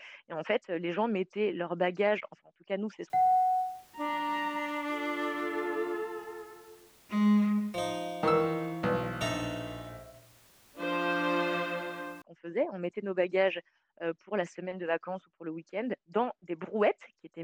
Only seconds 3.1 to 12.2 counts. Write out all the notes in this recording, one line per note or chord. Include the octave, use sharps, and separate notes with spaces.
F#5
D4 A#5
F4 A4
G#3
F3 D#4
D#3 E3 C#6 E6
B1
A#1 D#4 A4 E5 A#5
F3 D4 C5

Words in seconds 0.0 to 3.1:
Et en fait, les gens mettaient leurs bagages, enfin en tout cas nous, c'est ce